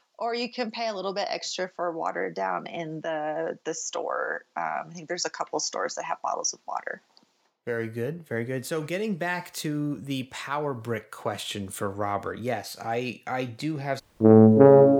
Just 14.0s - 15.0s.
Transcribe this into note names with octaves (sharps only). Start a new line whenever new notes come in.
A2
C#3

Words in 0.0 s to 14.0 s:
or you can pay a little bit extra for water down in the the store um, i think there's a couple stores that have bottles of water Very good, very good. So getting back to the power brick question for Robert, yes, I I do have